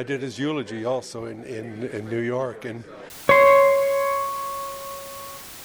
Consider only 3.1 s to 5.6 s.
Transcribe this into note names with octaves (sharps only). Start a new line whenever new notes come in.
C#5 C6